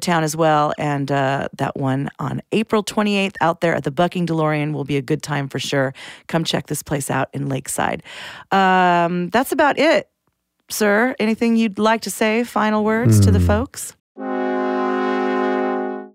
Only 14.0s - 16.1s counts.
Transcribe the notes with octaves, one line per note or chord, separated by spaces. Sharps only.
G#3 C4 F#4